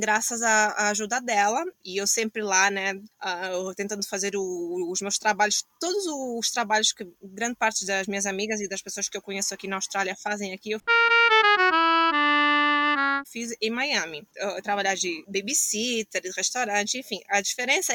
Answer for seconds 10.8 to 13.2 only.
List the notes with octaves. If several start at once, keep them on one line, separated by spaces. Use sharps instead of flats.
A#4
A#4
A4
G#4
F#4
E4
D4
C#4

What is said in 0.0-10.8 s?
graças à, ajuda dela e eu sempre lá, né, uh, tentando fazer o, os meus trabalhos, todos os trabalhos que grande parte das minhas amigas e das pessoas que eu conheço aqui na Austrália fazem aqui, eu